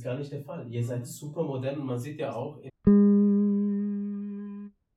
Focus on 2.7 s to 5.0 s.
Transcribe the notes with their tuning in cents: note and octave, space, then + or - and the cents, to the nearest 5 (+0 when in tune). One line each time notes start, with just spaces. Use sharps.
G#3 -40